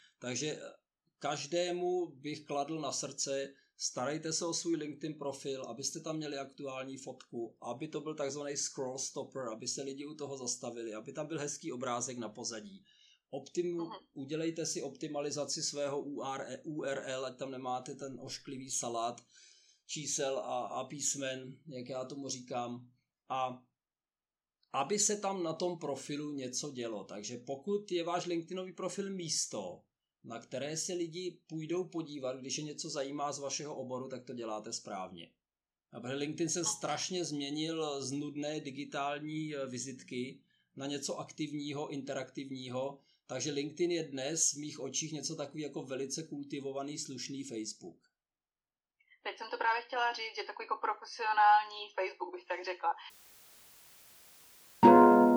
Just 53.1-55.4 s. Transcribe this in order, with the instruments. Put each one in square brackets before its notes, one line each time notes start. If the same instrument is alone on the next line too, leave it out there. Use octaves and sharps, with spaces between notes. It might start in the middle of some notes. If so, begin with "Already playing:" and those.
[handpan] G#3 B3 F4 [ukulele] B4 C#5 A#5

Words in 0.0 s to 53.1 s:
Takže každému bych kladl na srdce, starejte se o svůj LinkedIn profil, abyste tam měli aktuální fotku, aby to byl takzvaný scroll stopper, aby se lidi u toho zastavili, aby tam byl hezký obrázek na pozadí Optim, uh-huh. udělejte si optimalizaci svého URL, ať tam nemáte ten ošklivý salát čísel a, a písmen, jak já tomu říkám. A aby se tam na tom profilu něco dělo. Takže pokud je váš LinkedInový profil místo, na které se lidi půjdou podívat, když je něco zajímá z vašeho oboru, tak to děláte správně. A LinkedIn se strašně změnil z nudné digitální eh, vizitky na něco aktivního, interaktivního, takže LinkedIn je dnes v mých očích něco takový jako velice kultivovaný, slušný Facebook. Teď jsem to právě chtěla říct, že takový jako profesionální Facebook bych tak řekla.